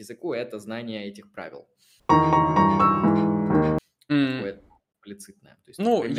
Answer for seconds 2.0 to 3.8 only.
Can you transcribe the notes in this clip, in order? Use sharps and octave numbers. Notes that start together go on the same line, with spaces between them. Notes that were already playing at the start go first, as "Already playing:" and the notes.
E2 D#3 A#5 C#6
A#5 C#6
G2 E3 A#5 C#6
C#6 E6
G#2 E3
D#2 D#3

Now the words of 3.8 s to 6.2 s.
Mm. Такое имплицитное. То есть, ну, например...